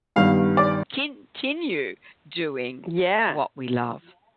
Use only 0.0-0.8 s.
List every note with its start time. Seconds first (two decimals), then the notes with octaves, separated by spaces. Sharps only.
0.16 G2 D#3 G3 B3 F5
0.57 D5